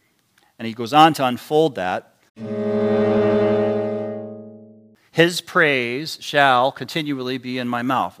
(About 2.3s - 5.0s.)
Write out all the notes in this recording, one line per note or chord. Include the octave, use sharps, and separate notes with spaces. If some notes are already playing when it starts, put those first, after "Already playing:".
A2 G#3